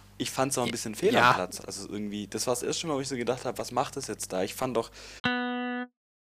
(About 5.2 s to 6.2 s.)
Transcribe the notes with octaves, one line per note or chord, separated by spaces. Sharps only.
B3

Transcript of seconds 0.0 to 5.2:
Ich fand es auch ein bisschen fehl am Platz. Also irgendwie, das war das erste Mal, wo ich so gedacht habe, was macht das jetzt da? Ich fand doch,